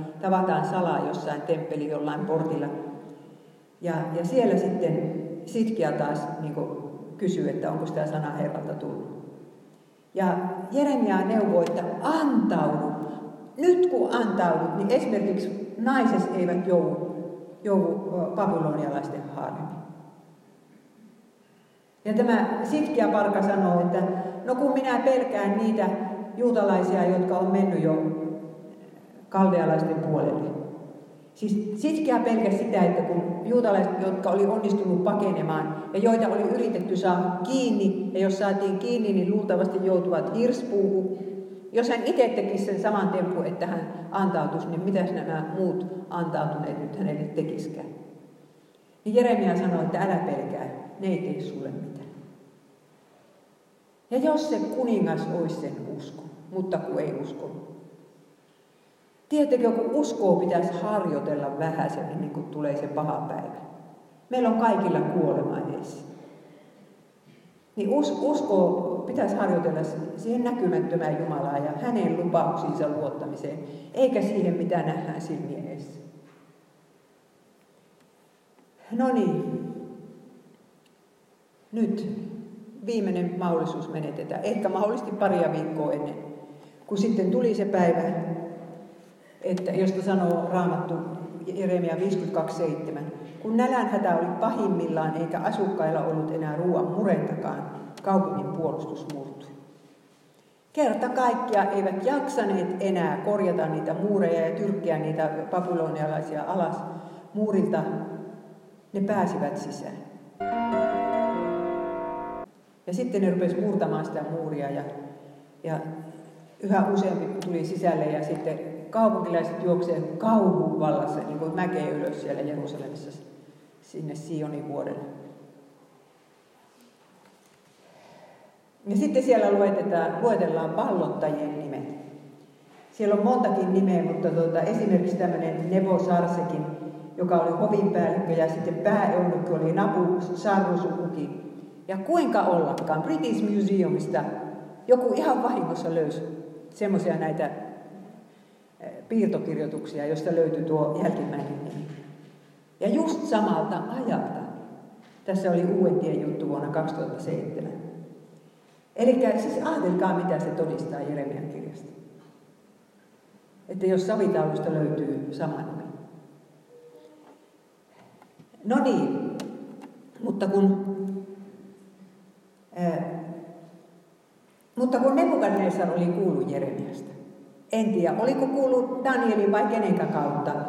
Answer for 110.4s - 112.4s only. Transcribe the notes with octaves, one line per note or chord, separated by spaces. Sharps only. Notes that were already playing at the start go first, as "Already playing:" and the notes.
Already playing: G2 F5
A#3
G2 E5
G2
A#3 E5
F3